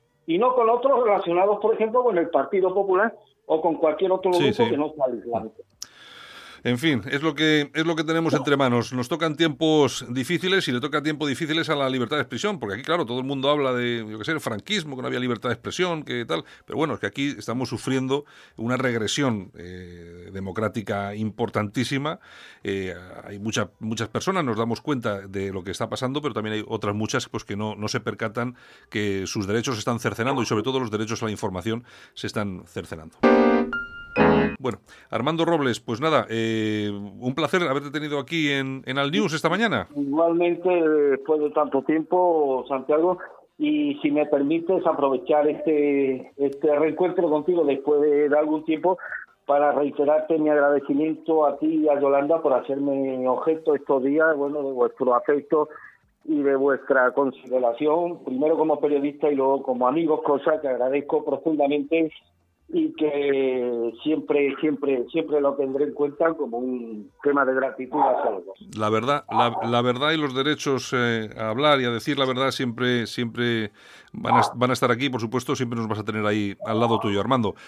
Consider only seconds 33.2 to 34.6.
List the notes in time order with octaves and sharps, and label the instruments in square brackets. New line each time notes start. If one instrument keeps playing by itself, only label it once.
[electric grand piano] A#3 B3 D4 G4 B4 C5
F6
E2 G#3 A3 C#4 B4 D#7